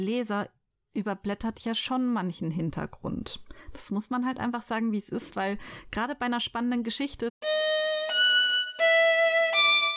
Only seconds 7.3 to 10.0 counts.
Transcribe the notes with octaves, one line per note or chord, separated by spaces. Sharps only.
D#5
F#6
E5
D6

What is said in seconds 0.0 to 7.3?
Leser überblättert ja schon manchen Hintergrund. Das muss man halt einfach sagen, wie es ist, weil gerade bei einer spannenden Geschichte,